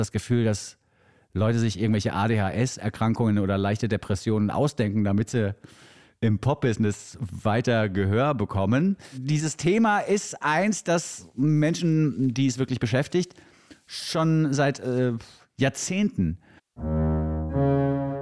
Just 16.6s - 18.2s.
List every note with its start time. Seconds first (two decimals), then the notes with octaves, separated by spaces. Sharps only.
16.78 D#2
17.52 C#3